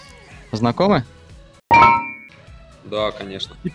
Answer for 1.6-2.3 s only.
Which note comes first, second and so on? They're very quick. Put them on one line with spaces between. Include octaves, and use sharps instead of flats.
A#5 D7 C6 C#7 E6